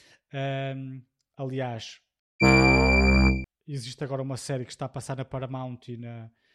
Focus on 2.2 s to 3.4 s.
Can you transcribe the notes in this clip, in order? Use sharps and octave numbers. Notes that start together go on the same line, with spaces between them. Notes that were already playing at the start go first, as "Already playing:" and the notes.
C2 D7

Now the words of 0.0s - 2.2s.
Um, aliás,